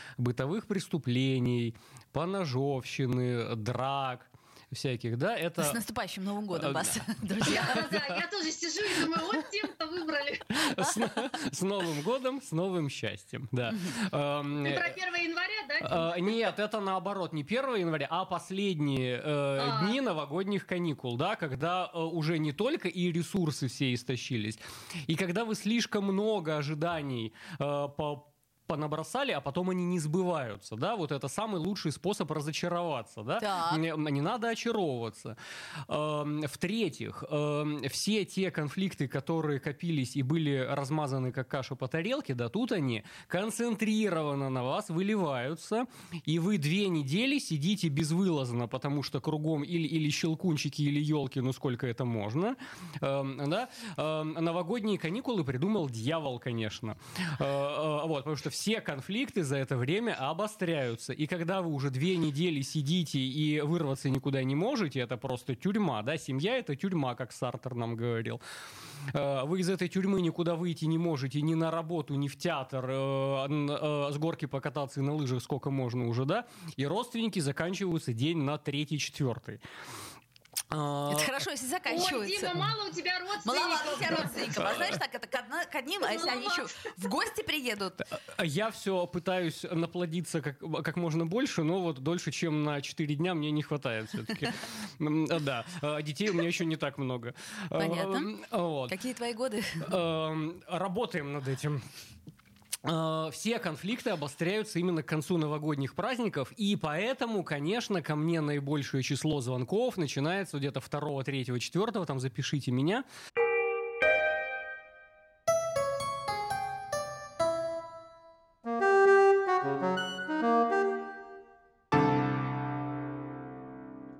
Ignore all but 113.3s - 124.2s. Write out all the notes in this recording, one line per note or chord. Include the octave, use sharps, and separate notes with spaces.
G4 A#4 G5 G#5
C5 D#5 F5 G5
E5
C#5
C#6
G#4
G5
D5
E4
A#3
G4
G4
F#4
C#3
F#3
F#6
D#4
A#3
G4
C2 D3 A4 A5 D6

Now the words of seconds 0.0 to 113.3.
Бытовых преступлений, поножовщины, драк, всяких, да, это... С наступающим Новым годом вас, друзья. Я тоже сижу и думаю, вот тем-то выбрали. С Новым годом, с новым счастьем, да. Эм, Ты про 1 января, да? Э, нет, это наоборот, не 1 января, а последние э, а. дни новогодних каникул, да, когда э, уже не только и ресурсы все истощились, и когда вы слишком много ожиданий по понабросали, а потом они не сбываются, да, вот это самый лучший способ разочароваться, да, не, не надо очаровываться. Эм, в-третьих, эм, все те конфликты, которые копились и были размазаны как каша по тарелке, да, тут они концентрированно на вас выливаются, и вы две недели сидите безвылазно, потому что кругом или, или щелкунчики, или елки, ну сколько это можно, эм, да, новогодние каникулы придумал дьявол, конечно, э, э, вот, потому что все конфликты за это время обостряются. И когда вы уже две недели сидите и вырваться никуда не можете, это просто тюрьма, да, семья это тюрьма, как Сартер нам говорил. Э, вы из этой тюрьмы никуда выйти не можете, ни на работу, ни в театр, э, э, с горки покататься и на лыжах сколько можно уже, да, и родственники заканчиваются день на третий, четвертый. А, это хорошо, если заканчивается. Ой, Дима, мало у тебя родственников. Мало у тебя родственников. А знаешь, так это к, одним, а если они еще в гости приедут? Я все пытаюсь наплодиться как, как можно больше, но вот дольше, чем на 4 дня мне не хватает все-таки. Да, а детей у меня еще не так много. Понятно. Какие твои годы? Работаем над этим. Э, все конфликты обостряются именно к концу новогодних праздников, и поэтому, конечно, ко мне наибольшее число звонков начинается где-то 2, 3, 4, там запишите меня,